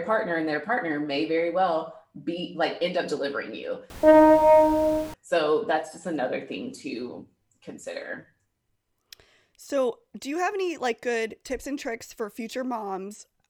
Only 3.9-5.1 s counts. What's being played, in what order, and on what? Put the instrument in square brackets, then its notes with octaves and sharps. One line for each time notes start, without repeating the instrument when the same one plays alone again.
[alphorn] D#4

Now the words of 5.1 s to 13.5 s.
So that's just another thing to consider. So, do you have any like good tips and tricks for future moms